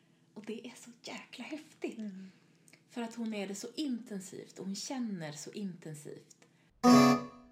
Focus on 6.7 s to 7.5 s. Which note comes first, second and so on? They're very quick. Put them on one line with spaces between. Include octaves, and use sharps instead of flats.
B3 F#3 E4 C#3 D4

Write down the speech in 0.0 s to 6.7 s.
Och det är så jäkla häftigt. Mm. För att hon är det så intensivt och hon känner så intensivt.